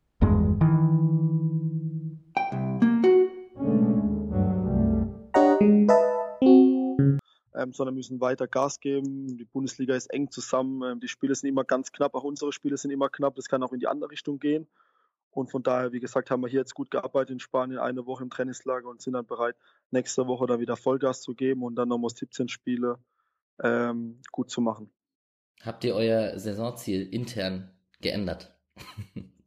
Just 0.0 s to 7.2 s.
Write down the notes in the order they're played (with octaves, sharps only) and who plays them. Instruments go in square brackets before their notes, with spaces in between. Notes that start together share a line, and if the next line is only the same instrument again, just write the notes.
[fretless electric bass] G#1 E2 G2 G#3
D#3 E3
[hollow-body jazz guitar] G5
C2
A#3
F#4
[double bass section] B2 D3 G#3 A3 C#4
D#2
D2 G2 F#3
C2 F#2 G3 A3
[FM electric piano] D4 G4 C#5 D#5 F#5 A#5
G#3
B4 D#5 E5 A5
C4 F#4
C#3